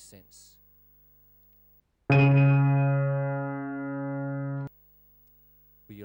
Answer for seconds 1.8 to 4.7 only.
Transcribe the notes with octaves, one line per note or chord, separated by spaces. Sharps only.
C#3 D#7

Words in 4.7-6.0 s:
Will you